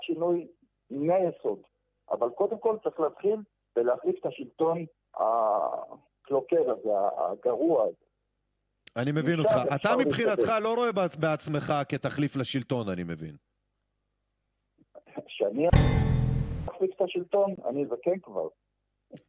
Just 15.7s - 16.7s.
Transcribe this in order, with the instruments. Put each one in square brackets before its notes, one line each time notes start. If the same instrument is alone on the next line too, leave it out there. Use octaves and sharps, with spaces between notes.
[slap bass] E1 D3